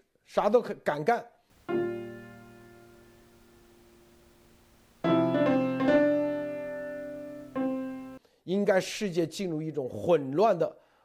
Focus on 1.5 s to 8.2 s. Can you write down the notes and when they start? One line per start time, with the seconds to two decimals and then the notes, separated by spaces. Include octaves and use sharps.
1.69 A#2 G3 F4
5.04 C3 F3 E4
5.34 D4
5.46 C4
5.80 C4
5.88 D4
7.56 C4